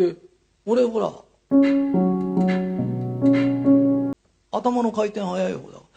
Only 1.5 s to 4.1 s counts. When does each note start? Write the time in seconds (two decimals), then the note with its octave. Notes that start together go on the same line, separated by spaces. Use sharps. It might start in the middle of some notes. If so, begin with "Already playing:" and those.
1.51 C#4
1.94 F#3
2.37 F#3
2.78 B2
3.22 C#4
3.64 C#4